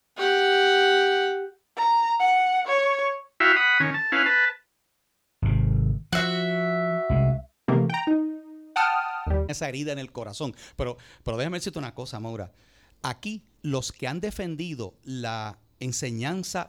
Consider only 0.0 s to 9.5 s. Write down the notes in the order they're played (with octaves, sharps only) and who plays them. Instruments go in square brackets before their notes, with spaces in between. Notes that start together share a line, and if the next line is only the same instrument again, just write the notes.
[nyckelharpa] G4 F#5
[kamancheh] A#5
F#5
C#5
[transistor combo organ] E4 F#4 E5 F5 G5
F#5 B5 D#6
D#3 C#4
A5
C#4 E4 B4 F5
B4 A5
[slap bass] G#1 C3
[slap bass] F3 [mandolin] F#4 E5
[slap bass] C2 G#3
[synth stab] C3 D#3 E3 A3 A#3
G5 A#5
D#4
F#5 G5 A5 D#6 F6
D#2 G3